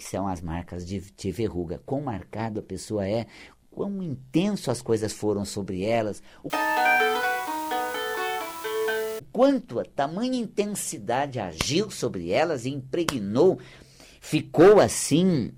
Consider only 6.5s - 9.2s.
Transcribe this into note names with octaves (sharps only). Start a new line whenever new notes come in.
D#4 A5
B3
G5
A4
B4
F#4
D#4
B3
A4
F#4
E4
A3
A3